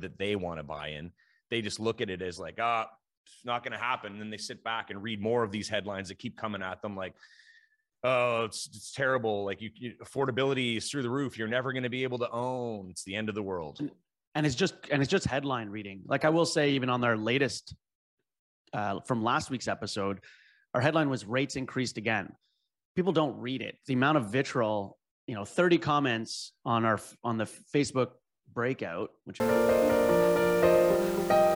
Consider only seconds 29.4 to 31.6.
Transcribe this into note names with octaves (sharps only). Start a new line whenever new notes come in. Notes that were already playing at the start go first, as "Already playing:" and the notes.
Already playing: A#2 A4 C5
A#4 D5
F4
C5 D#5
D4
A#4 D5
F3 A#4 D5
F3 A#4 D5
F3 C5 D#5
G3
G3
D#5 G5